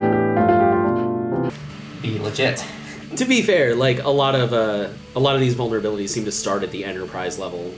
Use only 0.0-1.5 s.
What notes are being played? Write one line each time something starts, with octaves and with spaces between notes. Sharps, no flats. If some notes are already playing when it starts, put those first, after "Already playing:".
Already playing: A2 E3 B3 D4 G4
G4
G2 F3 A3 F4
F4
G4
F4
B2 A3 D4
C3 E3 B3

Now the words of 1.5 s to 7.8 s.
be legit. To be fair, like a lot of uh, a lot of these vulnerabilities seem to start at the enterprise level.